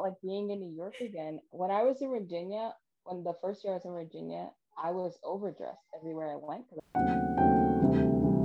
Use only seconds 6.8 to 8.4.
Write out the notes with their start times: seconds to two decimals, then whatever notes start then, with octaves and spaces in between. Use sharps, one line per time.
6.95 D#2 C#3 F#3 A3 C4 F#5
7.37 D#2 C#3 F#3 A3 C4 G5
7.80 D2 C3 E3 G3
8.23 C3 E3 G3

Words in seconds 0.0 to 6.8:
like being in New York again. When I was in Virginia, when the first year I was in Virginia, I was overdressed everywhere I went because